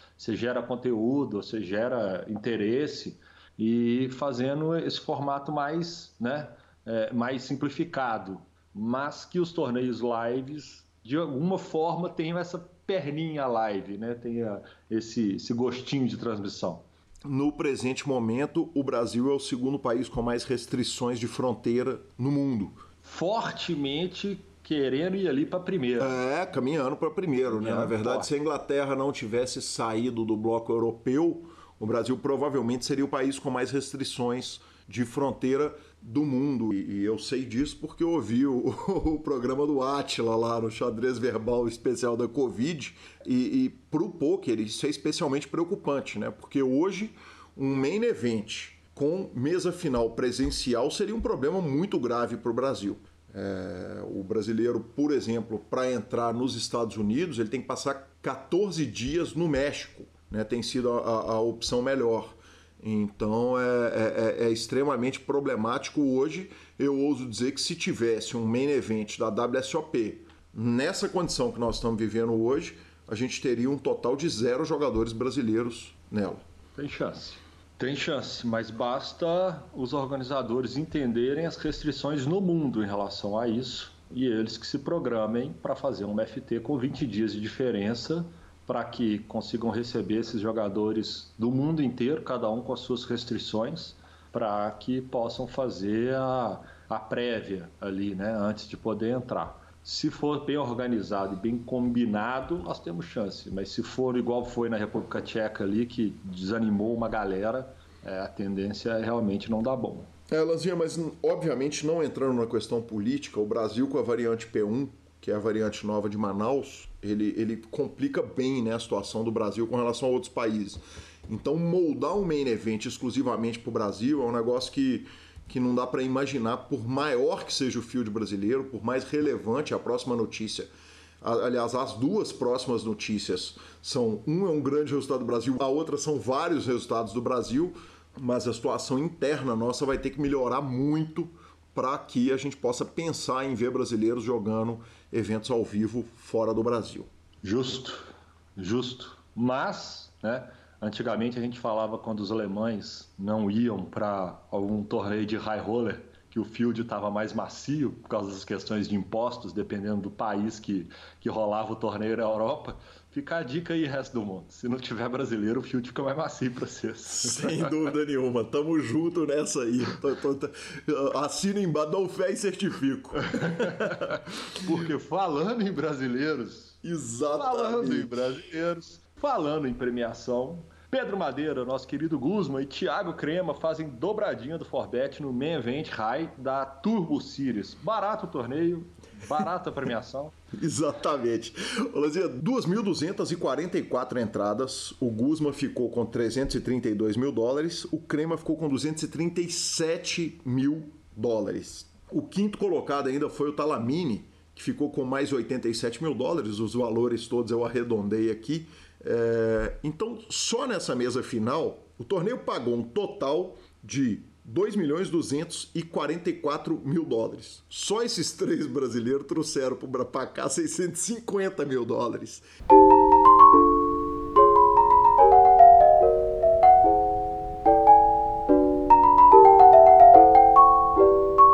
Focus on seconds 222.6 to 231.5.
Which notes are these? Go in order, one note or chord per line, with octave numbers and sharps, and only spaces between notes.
D#4 G4 C5 A5
A#5
A#5
C6
C#6
D4 F4 A4
F4 G#4 C#5 C6
B5
A#5
B5
A#5
G4 A#4 C#5 G#5
F#5
F#5
F5
D#5
F#4 A#4 C#5
E5
F#5
E4 G#4 C5
E4 A4 D5 G5
G#5
D4 F#4 B4 D5
A#5
B5
B5
E4 G4 A#4 A5
G5
F#5
E5
F#5
F5
E4 A4 C5 F#5
G5
C#6
E4 G4 B4 D5
C#6